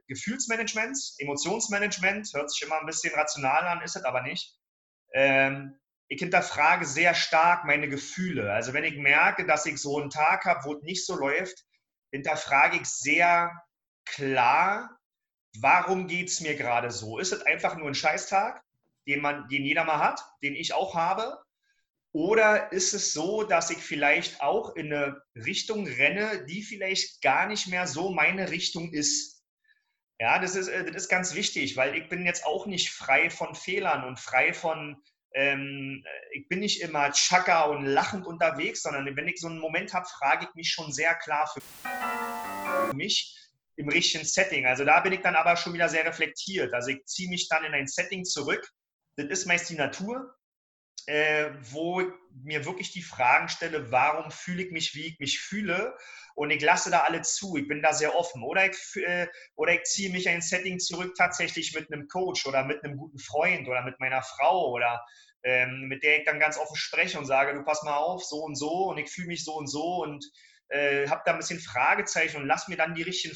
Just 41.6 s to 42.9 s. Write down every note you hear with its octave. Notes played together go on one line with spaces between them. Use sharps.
B3 D#5 G5
A#3 E5 A5 B5
A5
G2 A5
B2 F4 C#5 D6
A2